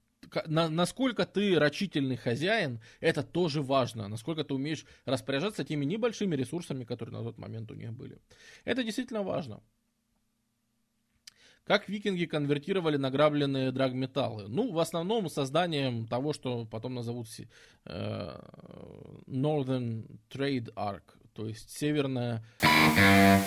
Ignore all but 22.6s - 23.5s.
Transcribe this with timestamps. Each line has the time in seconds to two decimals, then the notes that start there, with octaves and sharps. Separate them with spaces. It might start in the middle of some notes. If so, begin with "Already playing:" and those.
22.64 D#2 B5
22.97 G2